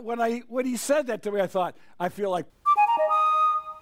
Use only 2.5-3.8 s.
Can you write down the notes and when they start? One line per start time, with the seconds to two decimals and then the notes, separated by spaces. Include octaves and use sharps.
2.66 D6
2.77 G#5
2.88 A#5
2.98 D#5
3.09 D#6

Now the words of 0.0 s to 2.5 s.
when, I, when he said that to me, I thought, I feel like